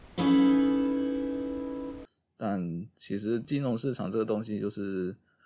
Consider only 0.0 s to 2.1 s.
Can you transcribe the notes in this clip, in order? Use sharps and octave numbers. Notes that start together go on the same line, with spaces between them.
C#4 D#4 E4 A4 B4